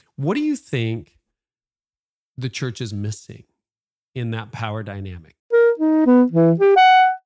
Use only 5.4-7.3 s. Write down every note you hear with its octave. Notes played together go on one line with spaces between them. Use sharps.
A#4
D#4
B3
E3
G4
F#5